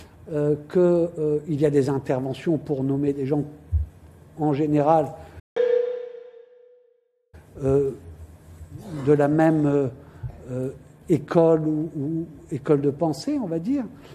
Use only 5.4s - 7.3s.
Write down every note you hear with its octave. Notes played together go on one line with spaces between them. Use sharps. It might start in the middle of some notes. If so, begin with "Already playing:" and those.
A#4 B4